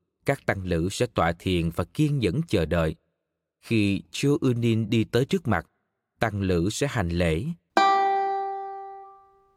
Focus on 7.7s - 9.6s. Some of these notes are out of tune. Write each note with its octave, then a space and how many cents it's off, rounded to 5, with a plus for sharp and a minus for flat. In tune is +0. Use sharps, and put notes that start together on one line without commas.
G4 +0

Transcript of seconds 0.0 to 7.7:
các tăng lữ sẽ tọa thiền và kiên nhẫn chờ đợi. Khi Chô Unin đi tới trước mặt, tăng lữ sẽ hành lễ,